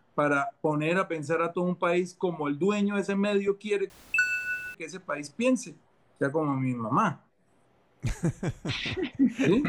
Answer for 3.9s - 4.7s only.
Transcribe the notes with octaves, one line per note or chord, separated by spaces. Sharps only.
F#6 E7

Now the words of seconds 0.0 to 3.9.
para poner a pensar a todo un país como el dueño de ese medio quiere